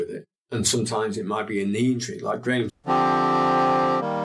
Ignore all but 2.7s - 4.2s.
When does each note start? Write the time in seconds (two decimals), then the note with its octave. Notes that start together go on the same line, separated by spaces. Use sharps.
2.86 D3 F3 C4 G4
4.00 D#3 G3 A#3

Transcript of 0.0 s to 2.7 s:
with it. And sometimes it might be a knee injury, like Graham